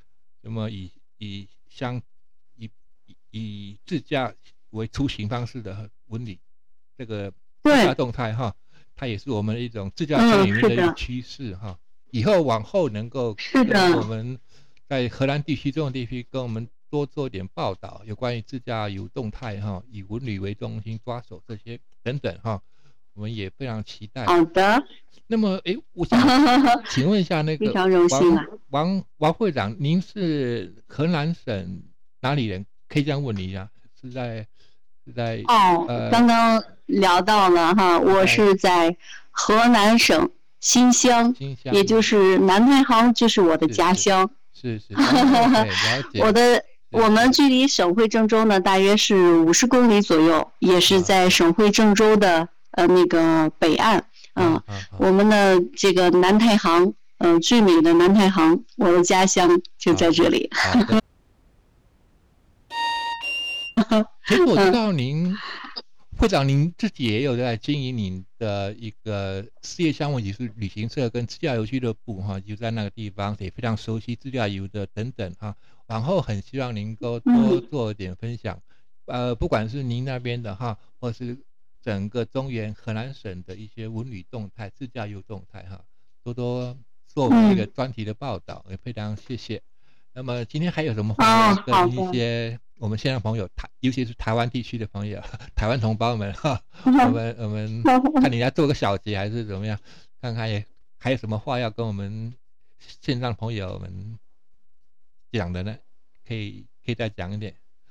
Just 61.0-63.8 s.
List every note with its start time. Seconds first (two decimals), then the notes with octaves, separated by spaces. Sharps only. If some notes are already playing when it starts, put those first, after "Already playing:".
62.72 A#5
63.23 F7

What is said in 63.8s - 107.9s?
其实 我知道您会长，您自己也有在经营您的一个事业项目，也是旅行社跟自驾游俱乐部哈，就在那个地方也非常熟悉自驾游的等等哈。往后很希望您够多做点分享，呃，不管是您那边的哈，或是整个中原河南省的一些文旅动态、自驾游动态哈，多多。做这个专题的报道也非常谢谢。那么今天还有什么话跟一些我们现在朋友台，尤其是台湾地区的朋友、台湾同胞们哈，我们我们看你要做个小结还是怎么样？看看也还有什么话要跟我们线上朋友们讲的呢？可以可以再讲一点。